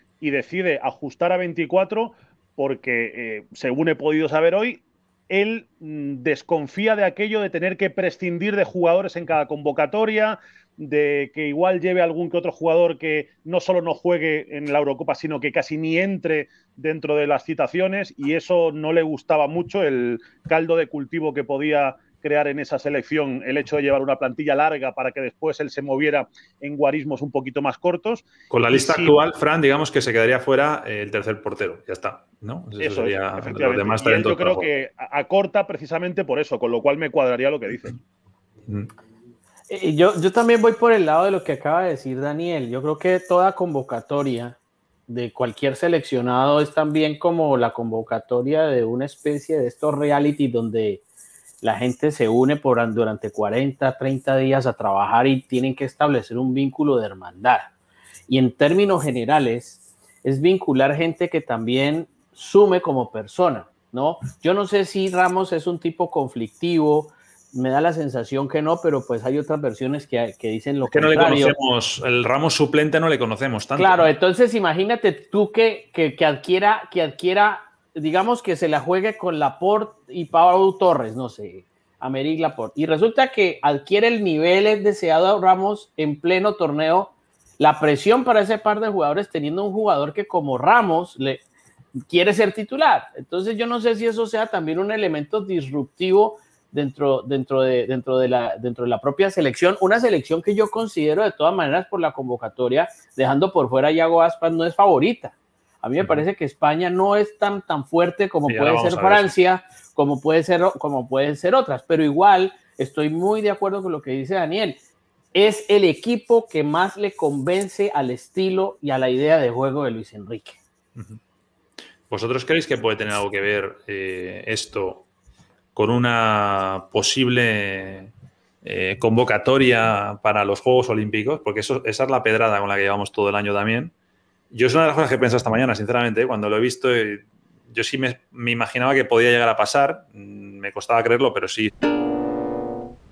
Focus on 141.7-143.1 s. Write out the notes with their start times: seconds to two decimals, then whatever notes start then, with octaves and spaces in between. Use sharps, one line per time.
141.83 A#2 C#3 B3 D4 G#4 A#4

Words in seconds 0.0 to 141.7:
y decide ajustar a 24 porque, eh, según he podido saber hoy, él mm, desconfía de aquello de tener que prescindir de jugadores en cada convocatoria, de que igual lleve algún que otro jugador que no solo no juegue en la Eurocopa, sino que casi ni entre dentro de las citaciones y eso no le gustaba mucho, el caldo de cultivo que podía crear en esa selección el hecho de llevar una plantilla larga para que después él se moviera en guarismos un poquito más cortos. Con la lista actual, Fran, digamos que se quedaría fuera el tercer portero, ya está, ¿no? Eso, sería los demás yo creo que acorta precisamente por eso, con lo cual me cuadraría lo que dice. Mm. Eh, yo, yo también voy por el lado de lo que acaba de decir Daniel. Yo creo que toda convocatoria de cualquier seleccionado es también como la convocatoria de una especie de estos reality donde la gente se une por, durante 40, 30 días a trabajar y tienen que establecer un vínculo de hermandad. Y en términos generales, es vincular gente que también sume como persona, ¿no? Yo no sé si Ramos es un tipo conflictivo, me da la sensación que no, pero pues hay otras versiones que, dicen lo que no le conocemos, el ramo suplente no le conocemos tanto. Claro, entonces imagínate tú que, que, adquiera, que adquiera, digamos que se la juegue con Laporte y Pablo Torres, no sé, Americ Laporte, y resulta que adquiere el nivel deseado Ramos en pleno torneo, la presión para ese par de jugadores teniendo un jugador que como Ramos le quiere ser titular. Entonces yo no sé si eso sea también un elemento disruptivo dentro, dentro, de, dentro, de la, dentro de la propia selección. Una selección que yo considero de todas maneras por la convocatoria, dejando por fuera a Iago Aspas, no es favorita. A mí me parece que España no es tan, tan fuerte como puede ser Francia, como puede ser, como pueden ser otras, pero igual estoy muy de acuerdo con lo que dice Daniel. Es el equipo que más le convence al estilo y a la idea de juego de Luis Enrique. ¿Vosotros creéis que puede tener algo que ver eh, esto con una posible eh, convocatoria para los Juegos Olímpicos, porque eso, esa es la pedrada con la que llevamos todo el año también. Yo es una de las cosas que he pensado esta mañana, sinceramente, cuando lo he visto, eh, yo sí me, imaginaba que podía llegar a pasar, mm, me costaba creerlo, pero sí,